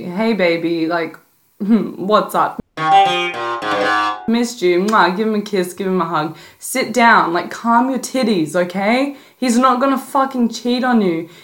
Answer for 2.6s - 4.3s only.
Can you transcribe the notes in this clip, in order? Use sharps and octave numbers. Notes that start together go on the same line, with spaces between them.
D#3
G3
F3
A#2
G#2
G2
G#2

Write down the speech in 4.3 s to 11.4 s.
Missed you. Mwah, give him a kiss, give him a hug. Sit down, like, calm your titties, okay? He's not gonna fucking cheat on you